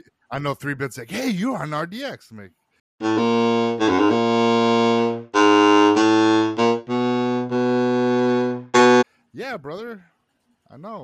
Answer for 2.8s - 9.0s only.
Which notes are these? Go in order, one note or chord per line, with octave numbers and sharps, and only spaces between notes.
A2
A#2
A2
F#2
G#2
A#2
G#2
A2
A#2
B2
B2
B2